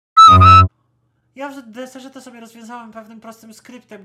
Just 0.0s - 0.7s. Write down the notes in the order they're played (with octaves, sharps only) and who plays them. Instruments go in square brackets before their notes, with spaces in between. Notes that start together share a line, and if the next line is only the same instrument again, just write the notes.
[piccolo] E6
[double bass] F#2 [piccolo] D#6
[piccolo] D#6
E6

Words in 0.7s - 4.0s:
Ja w deserze to sobie rozwiązałem pewnym prostym skryptem,